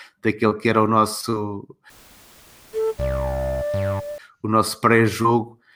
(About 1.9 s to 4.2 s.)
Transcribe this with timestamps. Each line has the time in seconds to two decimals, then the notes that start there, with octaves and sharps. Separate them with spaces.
2.74 A4
2.99 C2 D5
3.74 G2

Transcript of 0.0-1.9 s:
daquele que era o nosso,